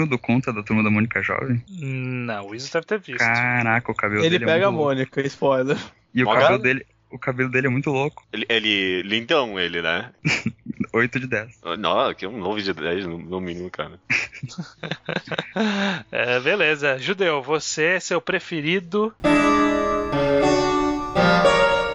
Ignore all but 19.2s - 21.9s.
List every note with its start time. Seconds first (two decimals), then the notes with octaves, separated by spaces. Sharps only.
19.24 G#3 D4 E4
20.12 C#3
20.40 D4 F#4
21.15 A#2 F3 G3
21.45 A#4 C#5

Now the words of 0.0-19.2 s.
o do conta da turma da Mônica Jovem? Não, o Iso deve ter visto. Caraca, o cabelo Ele dele é pega a muito louco. Mônica, spoiler. E o cabelo dele. O cabelo dele é muito louco. Ele, ele lindão, ele, né? 8 de 10. Não, que um 9 de 10 no, no mínimo, cara. É, beleza. Judeu, você, seu preferido